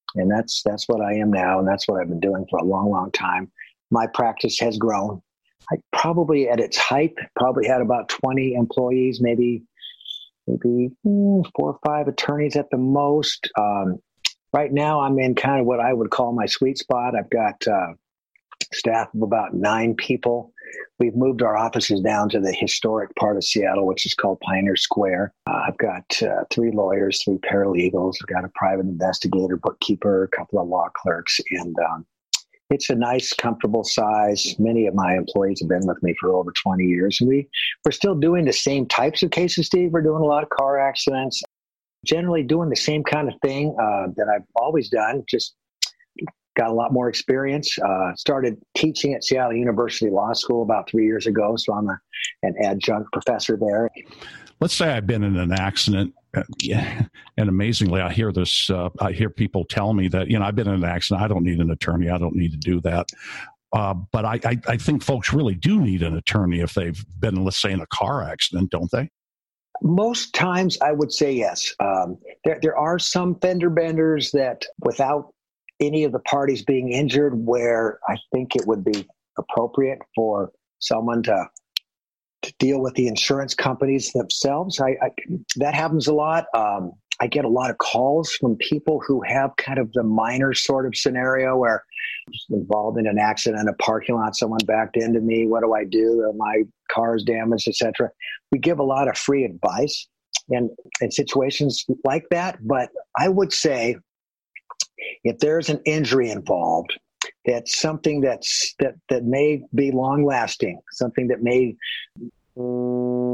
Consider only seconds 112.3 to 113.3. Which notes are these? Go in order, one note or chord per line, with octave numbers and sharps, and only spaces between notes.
B2